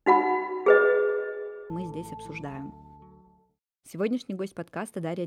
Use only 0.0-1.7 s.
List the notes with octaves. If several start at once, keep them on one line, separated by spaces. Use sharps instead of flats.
D#4 F#4 F#5 B5
G#4 B4 D#5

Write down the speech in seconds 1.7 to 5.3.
мы здесь обсуждаем. Сегодняшний гость подкаста Дарья